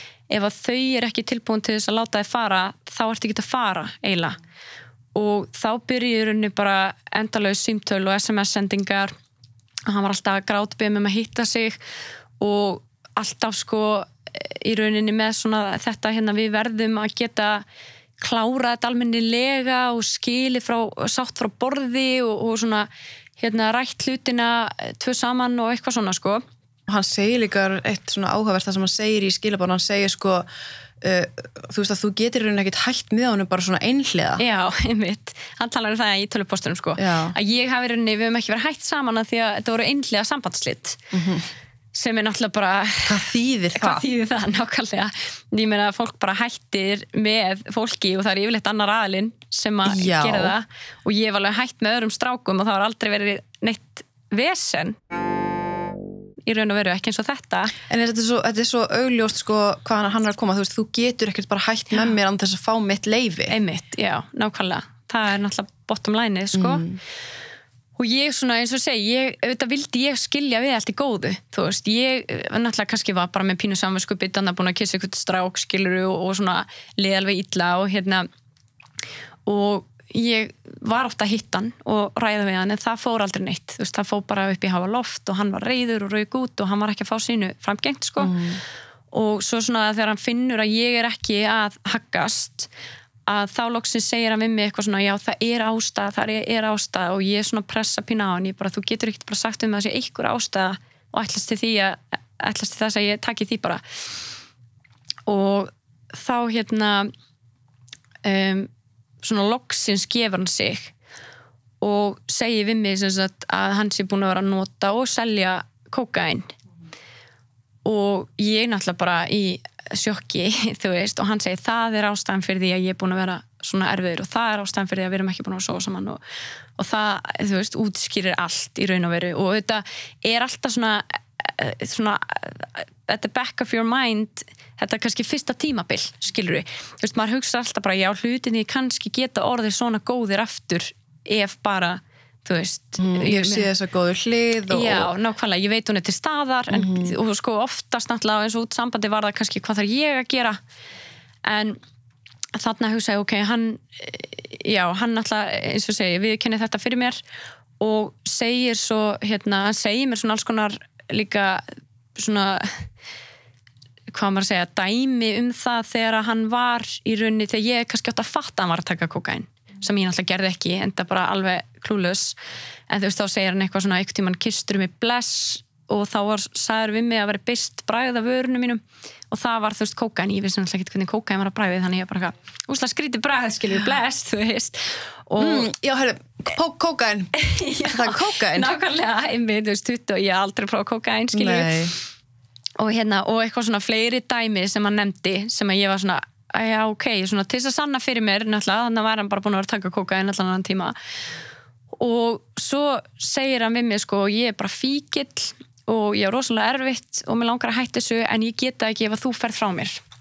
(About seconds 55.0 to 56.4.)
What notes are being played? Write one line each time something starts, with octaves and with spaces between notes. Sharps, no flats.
G1 F3